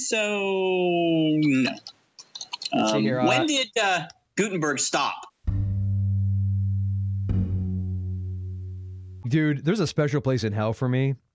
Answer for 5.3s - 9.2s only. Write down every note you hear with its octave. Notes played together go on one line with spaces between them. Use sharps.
G2
F#2